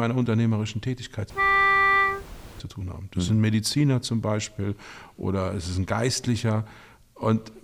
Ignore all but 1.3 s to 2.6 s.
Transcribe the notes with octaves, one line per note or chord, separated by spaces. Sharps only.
G4